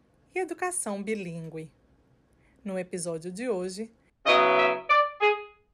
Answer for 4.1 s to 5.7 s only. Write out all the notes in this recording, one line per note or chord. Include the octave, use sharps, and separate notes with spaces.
C#3 F#3 B3 E4 D#5
E5
D5
G#4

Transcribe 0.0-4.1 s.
e educação bilíngue. No episódio de hoje,